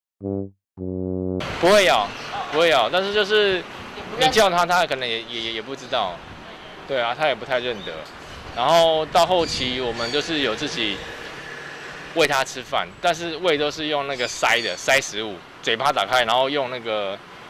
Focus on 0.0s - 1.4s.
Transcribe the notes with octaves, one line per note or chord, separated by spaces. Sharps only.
G2
F#2